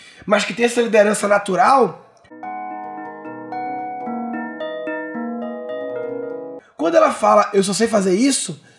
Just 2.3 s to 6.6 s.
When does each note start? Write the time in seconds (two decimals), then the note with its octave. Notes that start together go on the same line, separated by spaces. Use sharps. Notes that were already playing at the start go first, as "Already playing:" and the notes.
Already playing: B2 B3 D#4
2.43 G#3 F#5
2.71 D#4
2.84 D#3
2.97 D#4
3.05 D#3
3.25 B2 D#4
3.52 F#5
3.66 C#3
3.79 F#5
4.00 E3
4.06 D#3 A#3
4.33 E3 D#4
4.60 E3 D#5
4.87 D#4
5.14 G#3 A#3
5.42 E3 D#5
5.69 C#3 D#5
5.81 C#3
5.89 B2
5.96 A#4
6.03 B2
6.09 C#3
6.23 D#5
6.30 E3